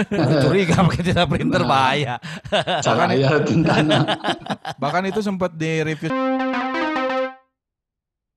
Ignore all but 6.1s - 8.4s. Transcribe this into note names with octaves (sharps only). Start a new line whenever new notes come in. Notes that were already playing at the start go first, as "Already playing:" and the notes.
Already playing: C4
C4
B3
C4
E4
D#4
C4
C4